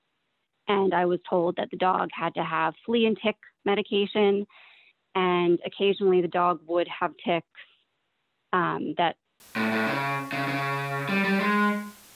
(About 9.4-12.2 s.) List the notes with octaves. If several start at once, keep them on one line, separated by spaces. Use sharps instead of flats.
A2
A2
C#3
C#3
C#3
G3
G3
G#3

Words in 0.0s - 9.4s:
and I was told that the dog had to have flea and tick medication and occasionally the dog would have ticks um, that